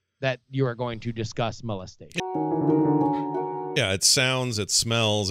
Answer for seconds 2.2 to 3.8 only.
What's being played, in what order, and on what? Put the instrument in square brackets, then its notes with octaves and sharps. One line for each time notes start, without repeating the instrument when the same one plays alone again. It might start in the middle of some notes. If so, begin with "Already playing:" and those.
Already playing: [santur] F#4 A#4
[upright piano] D#3 [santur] C#4
[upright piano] E3
D3
[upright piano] D#3 [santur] F#4 A#4
[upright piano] D#3
D3
[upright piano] D3 [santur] C#4
[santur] F#4 A#4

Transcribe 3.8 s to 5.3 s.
Yeah, it sounds, it smells.